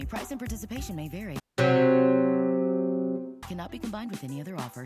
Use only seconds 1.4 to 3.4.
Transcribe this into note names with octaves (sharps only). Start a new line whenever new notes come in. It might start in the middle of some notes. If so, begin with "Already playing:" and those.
C3 F#3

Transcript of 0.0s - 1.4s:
Price and participation may vary.